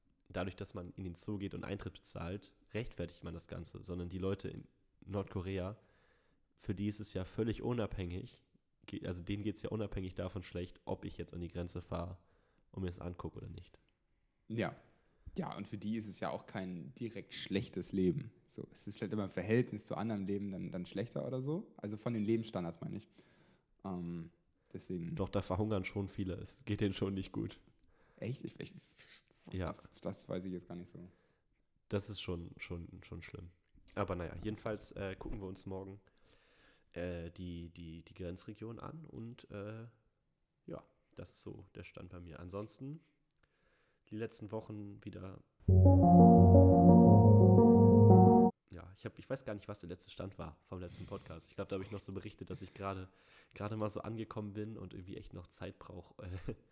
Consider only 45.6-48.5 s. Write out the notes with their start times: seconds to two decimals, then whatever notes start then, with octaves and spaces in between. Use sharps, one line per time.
45.68 F#2
45.85 C#4
46.03 F3
46.19 A#3
46.38 F#2
46.54 C#4
46.72 F3
46.89 A#3
47.06 G#2
47.23 G#2
47.40 F#3
47.58 A#3
47.75 G#2
47.91 G#2
48.10 F#3
48.27 A#3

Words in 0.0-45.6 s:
dadurch, dass man in den Zoo geht und Eintritt bezahlt, rechtfertigt man das Ganze, sondern die Leute in Nordkorea, für die ist es ja völlig unabhängig, also denen geht es ja unabhängig davon schlecht, ob ich jetzt an die Grenze fahre und mir das angucke oder nicht. Ja. Ja, und für die ist es ja auch kein direkt schlechtes Leben. So, es ist vielleicht immer im Verhältnis zu anderen Leben dann, dann schlechter oder so. Also von den Lebensstandards meine ich. Ähm, deswegen. Doch, da verhungern schon viele, es geht denen schon nicht gut. Echt? Ich, ich, Ja. Das, das weiß ich jetzt gar nicht so. Das ist schon, schon, schon schlimm. Aber naja, jedenfalls äh, gucken wir uns morgen äh, die, die, die Grenzregion an und äh, ja, das ist so der Stand bei mir. Ansonsten die letzten Wochen wieder